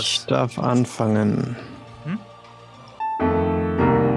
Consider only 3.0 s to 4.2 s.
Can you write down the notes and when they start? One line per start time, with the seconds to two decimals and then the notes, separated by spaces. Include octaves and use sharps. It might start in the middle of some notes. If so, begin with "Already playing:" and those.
Already playing: A5
3.19 F2 D#3 A3
3.78 C2 C3 D#3 G3 A#3 A#5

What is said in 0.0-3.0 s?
Ich darf anfangen. Hm?